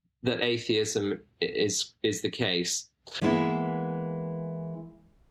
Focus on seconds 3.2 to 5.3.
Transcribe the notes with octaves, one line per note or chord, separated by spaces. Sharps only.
E3 G#3 A#3 B3 E4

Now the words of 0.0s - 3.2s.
that atheism is is the case.